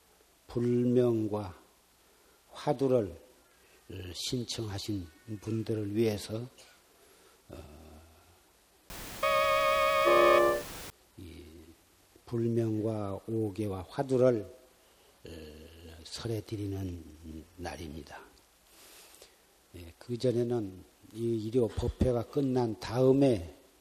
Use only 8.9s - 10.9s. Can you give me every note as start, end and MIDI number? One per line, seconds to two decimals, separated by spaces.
9.23 10.38 73
9.23 10.38 75
10.05 10.55 37
10.05 10.55 65
10.05 10.55 74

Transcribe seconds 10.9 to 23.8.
불명과 오계와 화두를 어, 설해 드리는 날입니다. 예, 그 전에는 이 일요 법회가 끝난 다음에